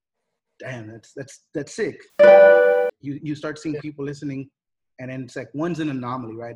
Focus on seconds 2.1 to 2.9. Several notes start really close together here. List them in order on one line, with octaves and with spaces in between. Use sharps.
D5 B4 G5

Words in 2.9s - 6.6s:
You, you start seeing people listening and then it's like one's an anomaly, right?